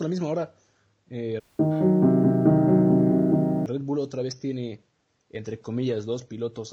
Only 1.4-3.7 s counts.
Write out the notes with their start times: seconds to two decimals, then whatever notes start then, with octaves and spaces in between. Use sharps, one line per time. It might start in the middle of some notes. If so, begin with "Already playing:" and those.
1.59 D#3
1.81 F#3
2.02 C3
2.24 C3
2.45 D#3
2.67 F#3
2.89 C3
3.11 C3
3.32 D#3